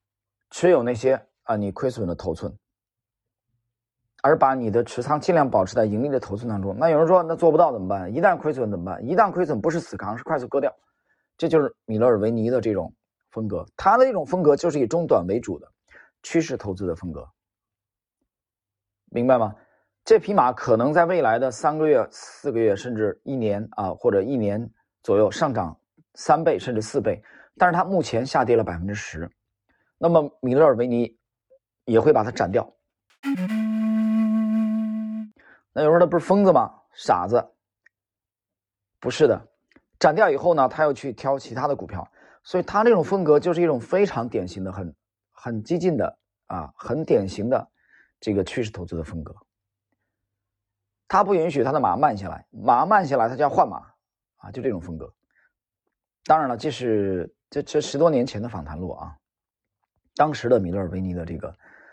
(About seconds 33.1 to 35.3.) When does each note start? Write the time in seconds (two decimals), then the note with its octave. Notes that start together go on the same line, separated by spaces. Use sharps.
33.24 C#4
33.36 F#3
33.48 A3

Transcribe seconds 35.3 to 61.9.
那有人说他不是疯子吗？傻子，不是的，斩掉以后呢，他又去挑其他的股票，所以他那种风格就是一种非常典型的、很很激进的啊，很典型的这个趋势投资的风格。他不允许他的马慢下来，马慢下来他就要换马啊，就这种风格。当然了，这是这这十多年前的访谈录啊，当时的米勒尔维尼的这个